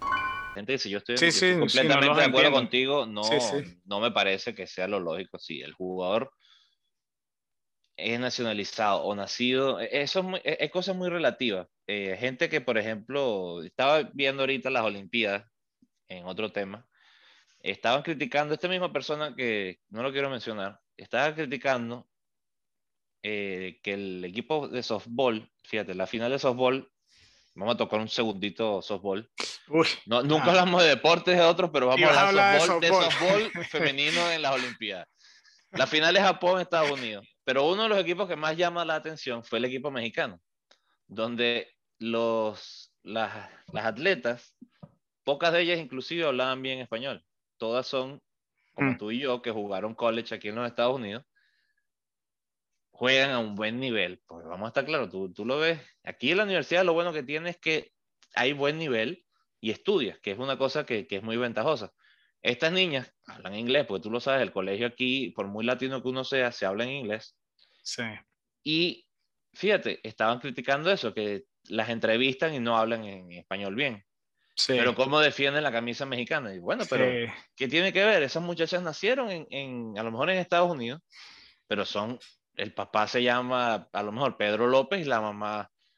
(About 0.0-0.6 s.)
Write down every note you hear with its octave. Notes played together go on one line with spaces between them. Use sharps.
C#6
C6
F#6
D7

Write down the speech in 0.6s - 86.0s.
gente dice. Yo estoy, completamente de acuerdo contigo. No, no me parece que sea lo lógico. Sí, el jugador es nacionalizado o nacido, e, eso es, muy, e, es cosa muy relativa. Eh, gente que, por ejemplo, estaba viendo ahorita las Olimpiadas, en otro tema, estaban criticando, esta misma persona que no lo quiero mencionar, estaba criticando eh, que el equipo de softball, fíjate, la final de softball, vamos a tocar un segundito softball. no, nunca hablamos de deportes de otros, pero vamos a hablar, de softball, de softball femenino en las Olimpiadas. La final de Japón-Estados Unidos. Pero uno de los equipos que más llama la atención fue el equipo mexicano, donde los, las, atletas, pocas de ellas inclusive hablaban bien español. Todas son, como mm. tú y yo, que jugaron college aquí en los Estados Unidos, juegan a un buen nivel. Pues vamos a estar claros, tú, tú lo ves. Aquí en la universidad lo bueno que tiene es que hay buen nivel y estudias, que es una cosa que, que es muy ventajosa. Estas niñas hablan inglés, porque tú lo sabes, el colegio aquí, por muy latino que uno sea, se habla en inglés. Sí. Y fíjate, estaban criticando eso, que las entrevistan y no hablan en español bien. Pero ¿cómo defienden la camisa mexicana? Y bueno, pero ¿qué tiene que ver? Esas muchachas nacieron en, en, a lo mejor en Estados Unidos, pero son, el papá se llama a lo mejor Pedro López y la mamá